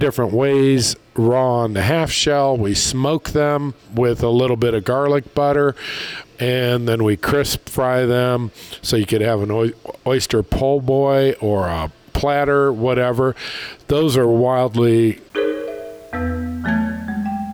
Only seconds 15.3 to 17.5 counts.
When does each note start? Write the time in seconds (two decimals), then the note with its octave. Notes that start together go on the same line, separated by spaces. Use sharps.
15.35 D#4 G#4 A#4 C5 C#5
15.68 E5
16.13 E2 B3 B4 E6
16.64 E3 F#3 A3 C#5 A5 G#6
17.08 G#3
17.26 G5